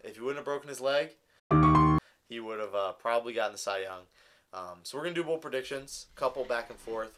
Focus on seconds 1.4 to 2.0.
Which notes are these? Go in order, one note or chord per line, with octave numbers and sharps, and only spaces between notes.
D#2 D#3 D6
C#6
C6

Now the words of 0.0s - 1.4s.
If he wouldn't have broken his leg,